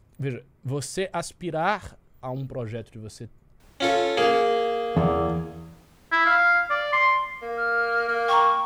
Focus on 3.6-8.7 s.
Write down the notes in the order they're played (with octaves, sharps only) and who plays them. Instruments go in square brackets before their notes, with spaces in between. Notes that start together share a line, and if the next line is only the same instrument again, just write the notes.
[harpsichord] C#4 F4 A4
A#3 G#4
[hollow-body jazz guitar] E2
[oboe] E4
F5
D5
C6
[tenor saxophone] A#3
[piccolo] F6
[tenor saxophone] A#3
[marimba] G5 A#5 [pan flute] C#6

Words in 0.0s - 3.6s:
veja, você aspirar a um projeto de você